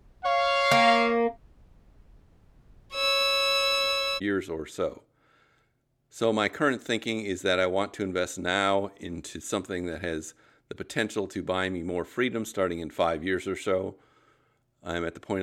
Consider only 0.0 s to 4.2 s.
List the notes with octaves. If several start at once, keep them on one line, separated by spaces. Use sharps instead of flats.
C#5 F5
A#3
C#5 E6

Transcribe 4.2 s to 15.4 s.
years or so. So, my current thinking is that I want to invest now into something that has the potential to buy me more freedom starting in five years or so. I'm at the point